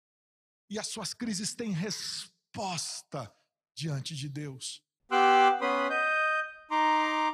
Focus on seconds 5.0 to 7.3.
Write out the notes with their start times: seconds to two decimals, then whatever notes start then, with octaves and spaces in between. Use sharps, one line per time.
5.12 B3 G4 C6 D6 E6 F#6
5.61 B3 C#4 B4 B5 C6 D#6
5.90 D#5 G6
6.71 D#4 A#5 C6 D6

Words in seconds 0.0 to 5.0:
E as suas crises têm resposta diante de Deus.